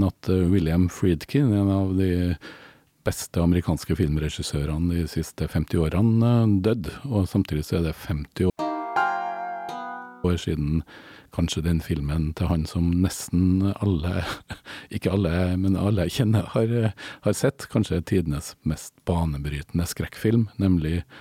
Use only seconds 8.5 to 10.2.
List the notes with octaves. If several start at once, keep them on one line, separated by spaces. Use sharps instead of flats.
A#3 D#4 E4 G4 F5
F#3 A#3 G5 G#5 C6 F6
B3